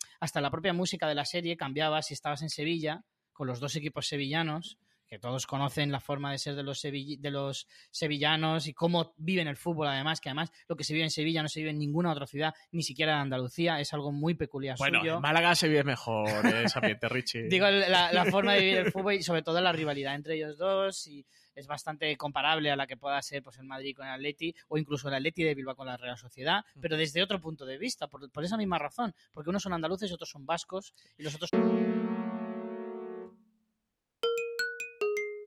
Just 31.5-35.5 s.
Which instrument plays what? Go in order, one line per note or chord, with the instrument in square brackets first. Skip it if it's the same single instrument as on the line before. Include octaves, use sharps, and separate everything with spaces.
[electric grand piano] F#3 A3 A#3
[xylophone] A#4
D#7
F#6
D#7
G#4
C7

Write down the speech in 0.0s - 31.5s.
hasta la propia música de la serie cambiaba si estabas en Sevilla, con los dos equipos sevillanos, que todos conocen la forma de ser de los, sevill- de los sevillanos y cómo viven el fútbol, además, que además lo que se vive en Sevilla no se vive en ninguna otra ciudad, ni siquiera en Andalucía, es algo muy peculiar Bueno, suyo. en Málaga se vive mejor ese ambiente, Richie. Digo, la, la forma de vivir el fútbol y sobre todo la rivalidad entre ellos dos y es bastante comparable a la que pueda ser pues el Madrid con el Atleti o incluso el Atleti de Bilbao con la Real Sociedad, pero desde otro punto de vista, por, por esa misma razón, porque unos son andaluces otros son vascos y los otros